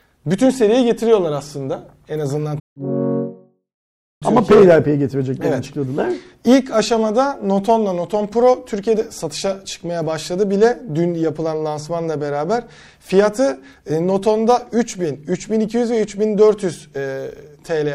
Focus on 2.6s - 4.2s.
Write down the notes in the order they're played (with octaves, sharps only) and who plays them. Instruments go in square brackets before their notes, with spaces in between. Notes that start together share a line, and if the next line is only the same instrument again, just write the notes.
[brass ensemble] C#3 F#3 A#3